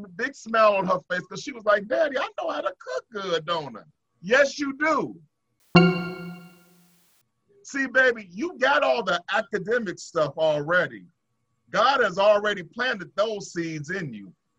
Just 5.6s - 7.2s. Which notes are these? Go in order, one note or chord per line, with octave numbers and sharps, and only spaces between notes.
F3 F#4 F6 C#7